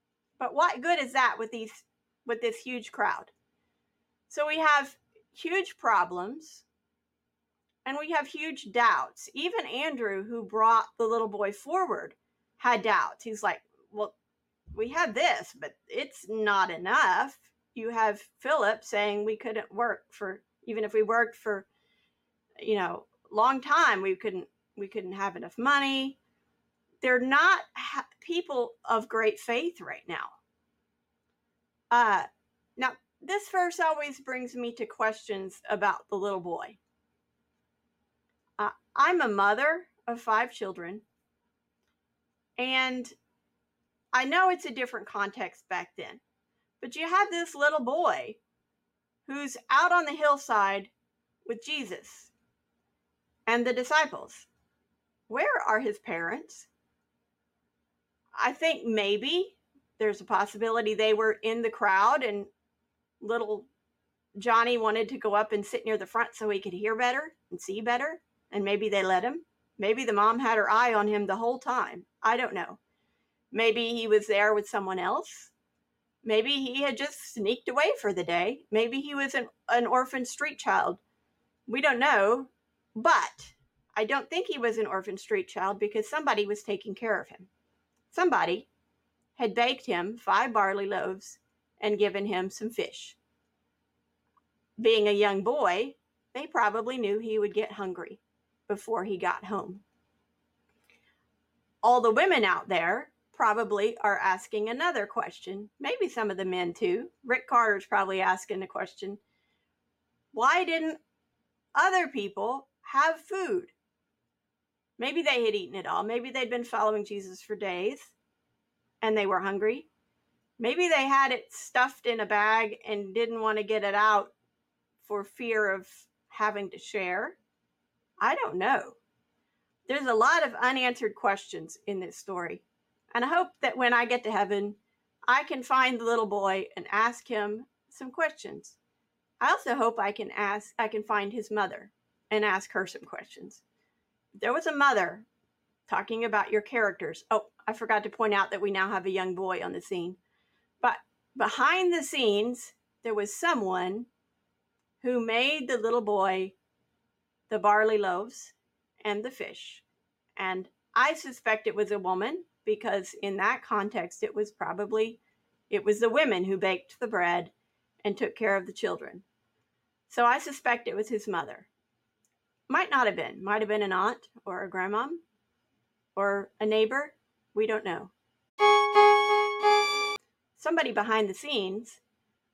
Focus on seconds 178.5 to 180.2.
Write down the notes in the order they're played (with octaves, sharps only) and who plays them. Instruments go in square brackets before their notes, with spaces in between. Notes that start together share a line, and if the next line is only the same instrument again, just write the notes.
[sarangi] G#4 [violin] C#6
[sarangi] G#4 [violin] C#6
[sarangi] G#4
[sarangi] G#4 [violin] D6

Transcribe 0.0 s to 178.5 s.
But what good is that with these with this huge crowd? So we have huge problems and we have huge doubts. Even Andrew, who brought the little boy forward, had doubts. He's like, Well, we have this, but it's not enough. You have Philip saying we couldn't work for, even if we worked for, you know, long time, we couldn't, we couldn't have enough money. They're not ha- people of great faith right now. Uh, now, this verse always brings me to questions about the little boy uh, I'm a mother of five children, and I know it's a different context back then, but you have this little boy who's out on the hillside with Jesus and the disciples. Where are his parents? I think maybe there's a possibility they were in the crowd and little Johnny wanted to go up and sit near the front so he could hear better and see better and maybe they let him. Maybe the mom had her eye on him the whole time. I don't know. Maybe he was there with someone else. Maybe he had just sneaked away for the day. Maybe he was an, an orphan street child. We don't know. But I don't think he was an orphan street child because somebody was taking care of him. Somebody had baked him five barley loaves and given him some fish. Being a young boy, they probably knew he would get hungry before he got home. All the women out there probably are asking another question. Maybe some of the men too. Rick Carter's probably asking the question. Why didn't other people have food? Maybe they had eaten it all. Maybe they'd been following Jesus for days and they were hungry. Maybe they had it stuffed in a bag and didn't want to get it out for fear of having to share. I don't know. There's a lot of unanswered questions in this story. And I hope that when I get to heaven, I can find the little boy and ask him some questions. I also hope I can ask I can find his mother and ask her some questions. There was a mother talking about your characters. Oh, I forgot to point out that we now have a young boy on the scene. But behind the scenes, there was someone who made the little boy the barley loaves and the fish. And I suspect it was a woman because in that context it was probably it was the women who baked the bread and took care of the children. So I suspect it was his mother. Might not have been. Might have been an aunt or a grandma or a neighbor. We don't know.